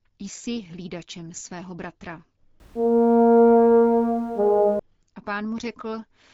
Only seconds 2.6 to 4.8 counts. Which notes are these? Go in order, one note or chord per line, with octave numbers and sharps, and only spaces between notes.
A#3
G#3